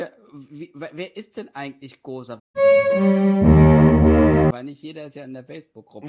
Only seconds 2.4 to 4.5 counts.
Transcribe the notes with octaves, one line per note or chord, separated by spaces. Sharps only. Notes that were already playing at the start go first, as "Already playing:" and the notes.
C#5
G3
D#2
D#2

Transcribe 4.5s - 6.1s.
Weil nicht jeder ist ja in der Facebook-Gruppe.